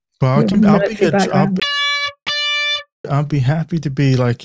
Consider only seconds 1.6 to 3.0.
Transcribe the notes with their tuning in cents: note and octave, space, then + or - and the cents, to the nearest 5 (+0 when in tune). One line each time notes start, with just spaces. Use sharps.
D5 -40
D5 +0